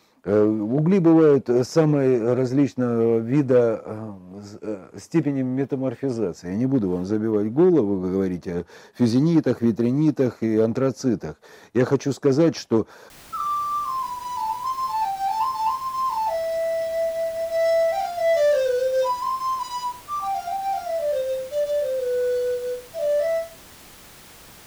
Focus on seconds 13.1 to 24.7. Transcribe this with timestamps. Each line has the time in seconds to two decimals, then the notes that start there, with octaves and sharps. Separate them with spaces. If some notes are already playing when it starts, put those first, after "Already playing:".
13.33 E6
13.37 D6
13.85 C6
14.02 B5
14.19 B5
14.37 A5
14.49 B5
14.63 C6
14.76 C6
14.89 A5
15.02 G5
15.15 G5
15.28 A5
15.41 C6
15.53 A5
15.67 C6
15.80 C6
15.92 C6
16.10 A5
16.28 E5
17.49 E5
17.92 G5
18.00 F5
18.18 E5
18.35 D5
18.52 C5
18.66 B4
18.79 C5
18.91 C5
19.04 B5
19.22 C6
19.39 C6
19.56 C6
19.59 B5
20.08 D6
20.21 G5
20.34 F5
20.47 G5
20.60 G5
20.73 F5
20.86 E5
20.99 D5
21.12 C5
21.25 C5
21.51 D5
21.64 D5
21.81 C5
21.99 B4
22.94 E5
22.99 D5
23.20 E5